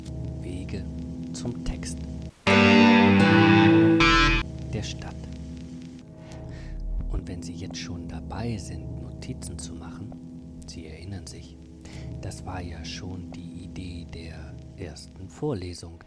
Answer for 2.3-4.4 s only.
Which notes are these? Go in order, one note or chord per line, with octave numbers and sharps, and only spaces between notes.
G2 G3 A#3 B3
A2 E3
E1 D3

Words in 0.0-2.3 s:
Wege zum Text